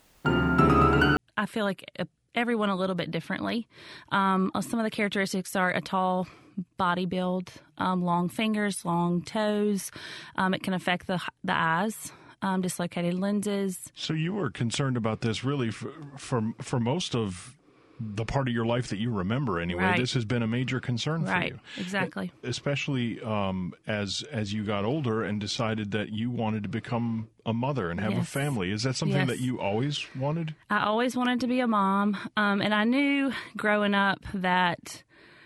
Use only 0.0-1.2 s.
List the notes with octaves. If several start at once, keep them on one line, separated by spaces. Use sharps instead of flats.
D2 C3 F3 F6
D2 C#3 E3 G3 E6
D#6
E6
D3 G3 F6
F#6